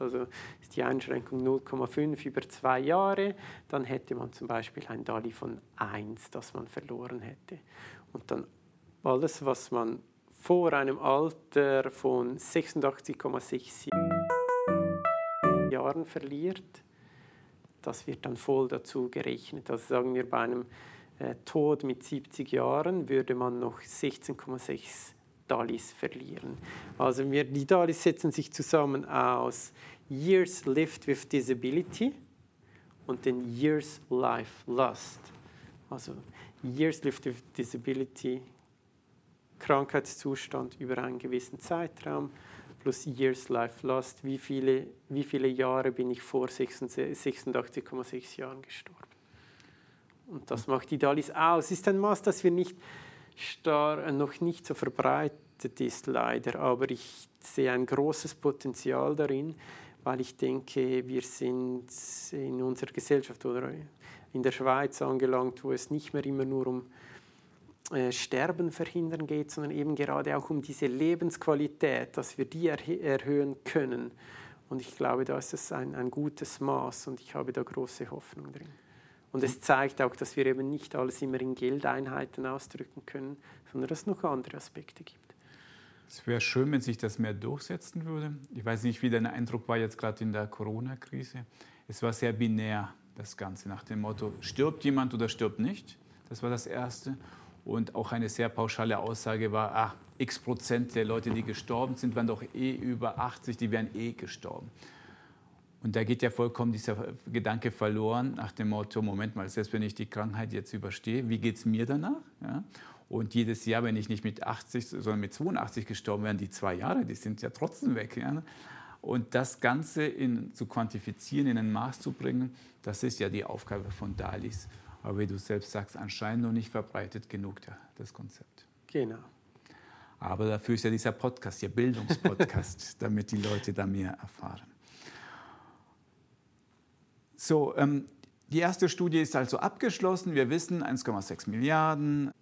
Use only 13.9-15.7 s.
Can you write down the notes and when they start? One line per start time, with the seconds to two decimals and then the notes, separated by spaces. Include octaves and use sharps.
13.92 F#2 E3 E5
14.11 E5
14.30 B4
14.49 B4
14.67 F#2 E3 D5
15.05 E5
15.43 E2 D3 F#3 D5